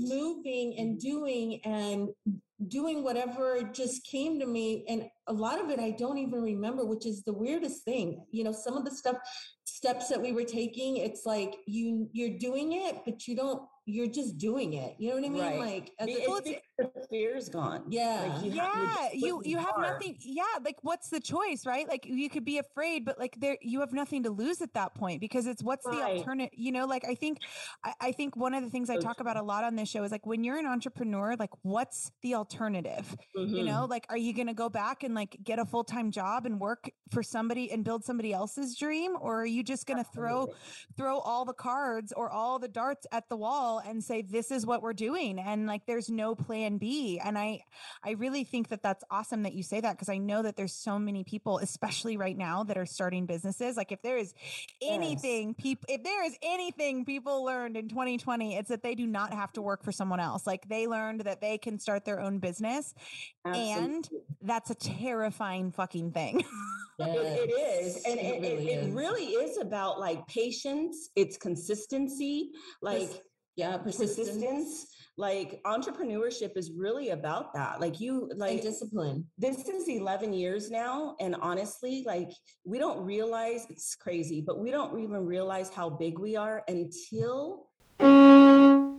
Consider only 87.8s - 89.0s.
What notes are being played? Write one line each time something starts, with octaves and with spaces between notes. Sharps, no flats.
C#4